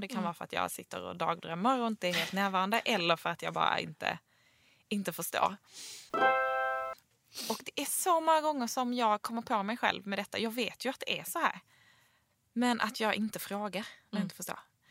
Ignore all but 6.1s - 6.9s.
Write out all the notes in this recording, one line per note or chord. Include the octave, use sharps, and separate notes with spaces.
C5 E5 G5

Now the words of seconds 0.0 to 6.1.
Det kan vara för att jag sitter och dagdrömmer och inte är helt närvarande eller för att jag bara inte, inte förstår.